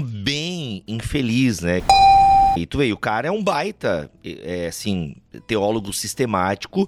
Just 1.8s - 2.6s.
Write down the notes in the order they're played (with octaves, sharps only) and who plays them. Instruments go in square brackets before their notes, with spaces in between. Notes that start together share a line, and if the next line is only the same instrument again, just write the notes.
[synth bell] G5